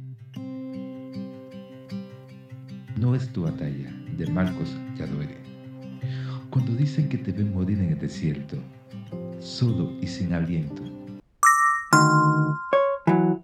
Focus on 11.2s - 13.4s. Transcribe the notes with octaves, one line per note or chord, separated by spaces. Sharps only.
D6 E6 A#6
D2 D#3 C6 F6
C#5
E3 F#3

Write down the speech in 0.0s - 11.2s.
No es tu batalla, de Marcos Yaduere. Cuando dicen que te ven morir en el desierto, solo y sin aliento,